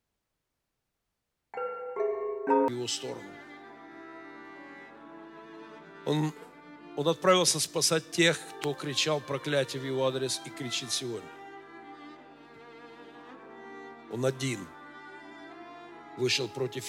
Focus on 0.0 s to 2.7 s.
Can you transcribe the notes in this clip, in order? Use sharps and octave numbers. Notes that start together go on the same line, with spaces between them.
B4 G5
G4 G#4 E5
C#4 G#4 C5 A#5 D#6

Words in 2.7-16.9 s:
его сторону. Он, он отправился спасать тех, кто кричал проклятие в его адрес и кричит сегодня. Он один вышел против